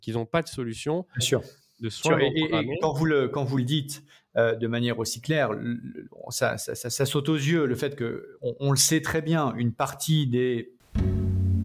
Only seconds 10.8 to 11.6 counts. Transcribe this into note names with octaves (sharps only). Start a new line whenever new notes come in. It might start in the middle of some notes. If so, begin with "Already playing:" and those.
F#2 A3